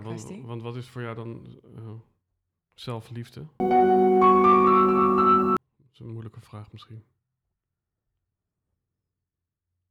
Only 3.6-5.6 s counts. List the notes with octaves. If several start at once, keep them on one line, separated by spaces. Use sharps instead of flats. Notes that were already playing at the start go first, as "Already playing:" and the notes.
Already playing: G3 B3 F#4 F#5
F#5
C#6
D6
E6
E6
E6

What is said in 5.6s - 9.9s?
Dat is een moeilijke vraag misschien.